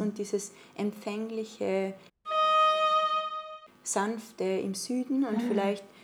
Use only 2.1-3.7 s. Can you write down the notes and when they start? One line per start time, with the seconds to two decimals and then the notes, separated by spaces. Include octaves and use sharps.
2.29 D#5